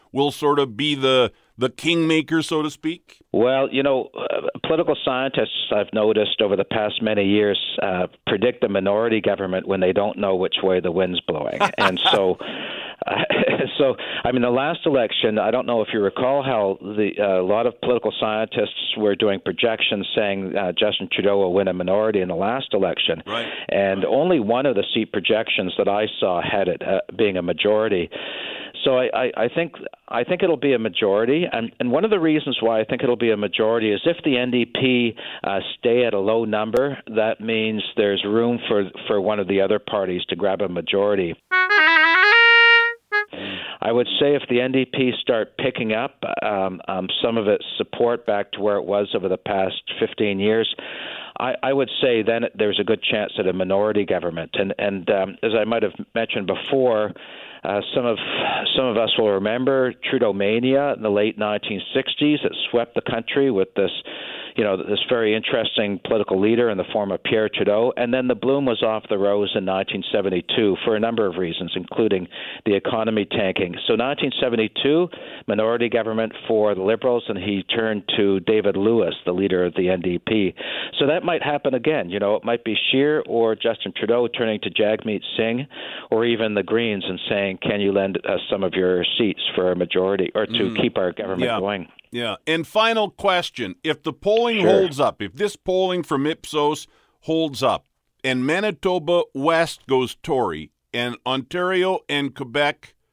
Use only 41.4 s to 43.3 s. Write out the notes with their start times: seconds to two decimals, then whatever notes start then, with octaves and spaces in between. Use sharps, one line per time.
41.52 F#4
41.70 G#4
41.78 D#4
41.87 E4
41.97 D#4
42.05 E4
42.14 F#4
42.23 G#4
42.32 A#4
43.13 G#4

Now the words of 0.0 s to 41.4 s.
will sort of be the the kingmaker, so to speak? Well, you know, uh, political scientists I've noticed over the past many years uh, predict a minority government when they don't know which way the wind's blowing, and so so, I mean, the last election, I don't know if you recall how the uh, a lot of political scientists were doing projections saying uh, Justin Trudeau will win a minority in the last election, right. and only one of the seat projections that I saw had it uh, being a majority. So I, I, I think I think it'll be a majority, and, and one of the reasons why I think it'll be a majority is if the NDP uh, stay at a low number, that means there's room for for one of the other parties to grab a majority.